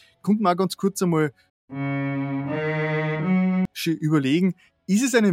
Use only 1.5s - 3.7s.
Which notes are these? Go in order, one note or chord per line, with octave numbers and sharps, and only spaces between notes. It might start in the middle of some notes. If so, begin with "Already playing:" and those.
C#3
D#3
F#3